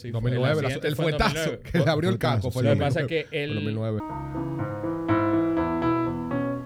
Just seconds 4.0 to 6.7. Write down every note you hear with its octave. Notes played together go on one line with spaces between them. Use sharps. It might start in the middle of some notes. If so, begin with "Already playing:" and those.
Already playing: D#4
C#2
C#3 E3
G#2
E3
G#2 E4
E3
E2 E4
B2 E4
E2
B2 C#4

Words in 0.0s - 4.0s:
fue. 2009. El la- accidente el fue en fuetazo 2009. que le abrió el casco fue Sí. Lo el que pasa es 2009. que Fue el 2009.